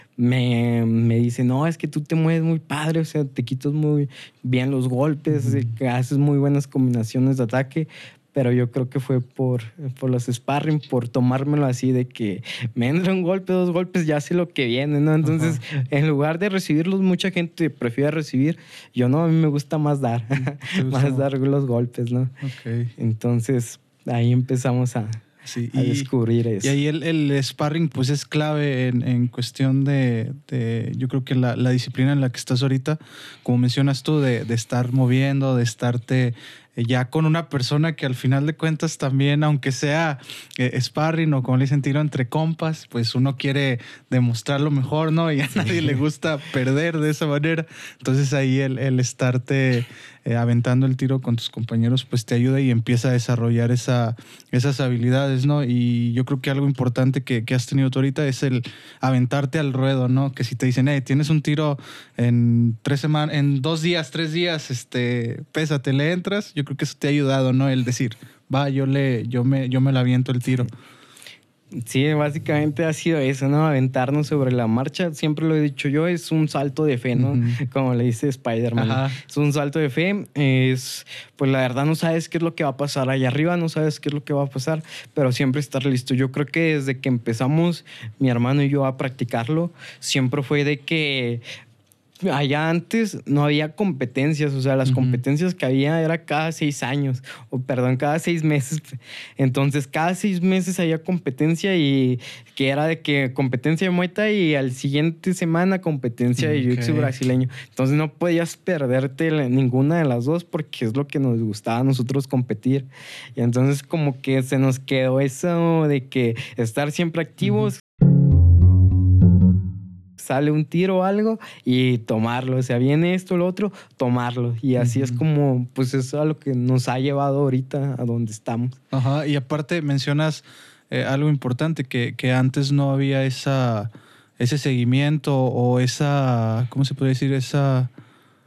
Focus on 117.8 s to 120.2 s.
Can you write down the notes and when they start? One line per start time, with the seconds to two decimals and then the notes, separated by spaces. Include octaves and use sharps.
118.01 C#3 F3
118.31 F2
118.62 F#2
118.91 F#2
119.21 G#2 F3
119.41 F#3